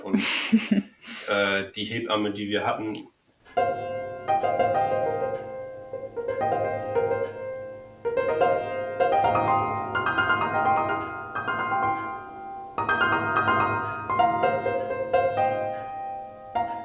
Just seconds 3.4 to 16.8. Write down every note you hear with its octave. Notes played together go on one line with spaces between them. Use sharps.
C5 F5
D#5 G5
C5 F5
C5 F5
D#5 G5
C5
A#4
C5
C5
A#4
C5
D#5 G5
C5 F5
C5
A#4
C5
A#4
C5
A#4 D#5
C5 F5
C5 F5
D#5 G5
F5 A#5
A#5 D#6
G5 C6
C6 F6
D#6 G6
C6 F6
C6 F6
A#5 D#6
D#5 G5
G5 C6
A#5 D#6
C6 F6
D#6 G6
C6 F6
C6 F6
G5 C6
G5 C6
A#5 D#6
D#6 G6
C6 F6
A#5 D#6
D#6 G6
C6 F6
A#5 D#6
C6
F5 A#5
C5 F5
C5
C5
C5 F5
D#5 G5
F5 A#5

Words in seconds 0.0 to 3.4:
Und äh, die Hebamme, die wir hatten,